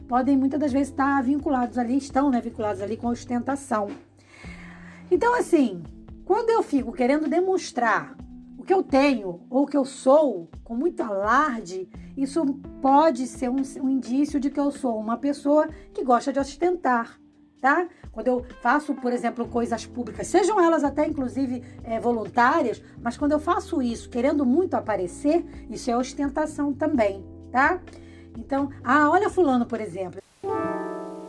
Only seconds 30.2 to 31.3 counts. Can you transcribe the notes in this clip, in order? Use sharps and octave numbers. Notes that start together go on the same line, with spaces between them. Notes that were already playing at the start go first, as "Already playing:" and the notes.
G4
A4
E4
D#4
F#3